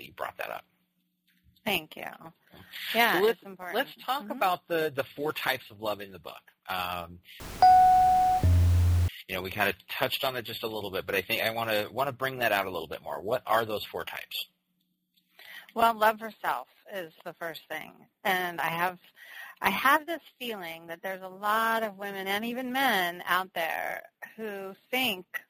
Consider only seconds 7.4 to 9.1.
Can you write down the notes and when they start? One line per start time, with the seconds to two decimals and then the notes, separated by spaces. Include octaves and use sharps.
7.62 F#5
8.43 F2